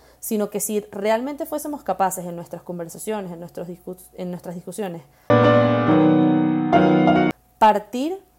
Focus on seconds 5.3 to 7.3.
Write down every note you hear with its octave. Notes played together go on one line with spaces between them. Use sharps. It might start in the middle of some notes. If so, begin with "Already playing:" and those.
Already playing: A#2 G#3 B3 D4 B4 D5
D4 D5
D#3 F#3 B3
D#3 F#3 B3 F4 F5
F5
F#4 F#5